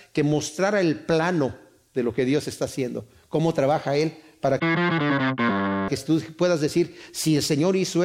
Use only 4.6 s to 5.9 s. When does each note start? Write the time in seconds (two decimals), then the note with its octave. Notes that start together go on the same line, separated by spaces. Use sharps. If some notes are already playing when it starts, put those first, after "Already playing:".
4.62 E3
4.77 F3
4.91 E3
5.00 D3
5.10 C#3
5.20 C3
5.39 A#2
5.49 G2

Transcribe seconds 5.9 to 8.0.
que tú puedas decir, si el Señor hizo